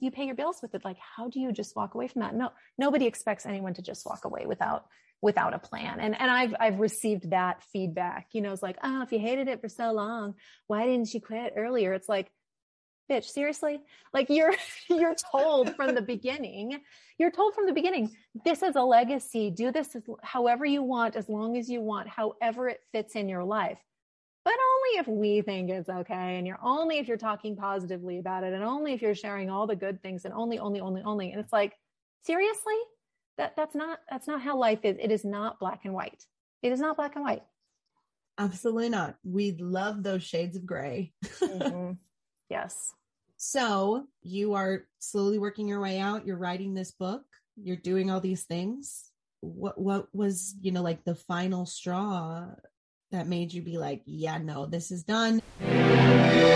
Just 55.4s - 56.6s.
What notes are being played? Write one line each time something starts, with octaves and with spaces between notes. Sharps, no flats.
C3 E3 G3 A#3 B3
E3 B4 D5 F#5 D6 A#6